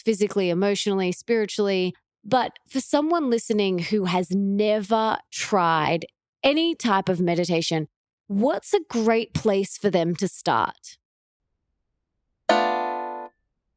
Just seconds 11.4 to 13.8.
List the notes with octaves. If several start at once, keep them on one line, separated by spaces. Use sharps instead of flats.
A3 B3 D4 F4